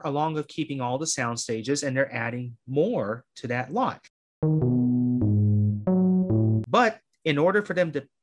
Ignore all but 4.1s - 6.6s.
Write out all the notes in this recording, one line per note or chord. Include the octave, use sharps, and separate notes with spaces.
D#3
B2
G#2
F#3
A2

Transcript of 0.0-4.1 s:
along with keeping all the sound stages and they're adding more to that lot.